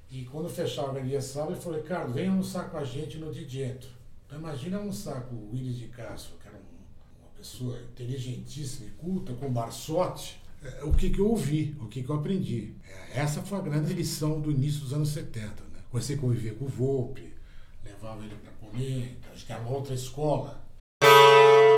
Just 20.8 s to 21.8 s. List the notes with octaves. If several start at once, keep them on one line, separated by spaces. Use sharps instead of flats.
C#3 A3 A4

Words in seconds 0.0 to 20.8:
e quando fechava a galeria sábado, ele falou, Ricardo, vem almoçar com a gente no Didieto. Então imagina almoçar com o Willis de Castro, que era um, uma pessoa inteligentíssima e culta, com Marsotti, é, o que, que eu ouvi, o que, que eu aprendi. É, essa foi a grande lição do início dos anos 70. Né? Comecei a conviver com o Volpe, levava ele para comer, então, acho que era uma outra escola.